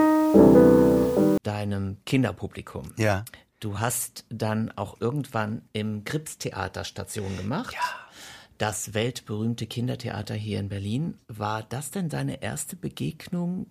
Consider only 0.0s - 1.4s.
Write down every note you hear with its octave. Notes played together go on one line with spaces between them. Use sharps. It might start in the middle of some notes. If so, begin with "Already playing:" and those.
Already playing: D#4
D2 C3 E3 G3
B3
D#3 G3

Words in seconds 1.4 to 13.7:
deinem Kinderpublikum. Ja. Du hast dann auch irgendwann im Krips-Theater Station gemacht. Ja. Das weltberühmte Kindertheater hier in Berlin. War das denn deine erste Begegnung